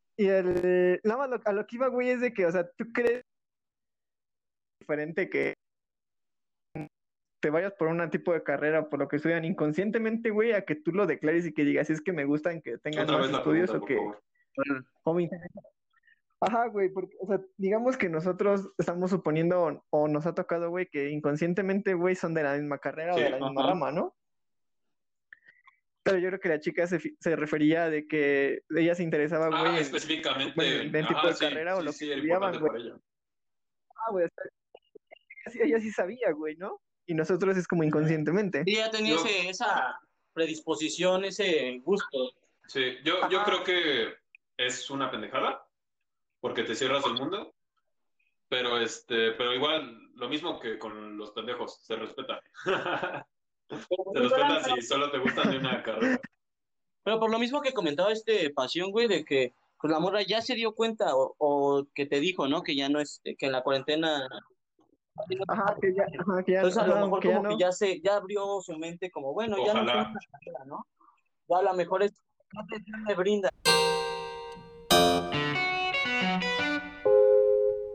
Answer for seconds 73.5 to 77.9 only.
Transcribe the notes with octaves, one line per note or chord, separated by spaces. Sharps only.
G4 A#4 C5
F2 D5 G5 D#6
D3
F#4
C#5
B3
F#3
B4
D4
G#4 C5